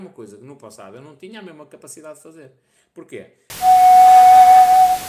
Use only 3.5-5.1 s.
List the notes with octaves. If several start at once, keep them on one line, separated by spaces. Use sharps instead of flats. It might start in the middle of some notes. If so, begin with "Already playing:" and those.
F#5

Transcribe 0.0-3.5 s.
uma coisa que no passado eu não tinha a mesma capacidade de fazer. Porquê?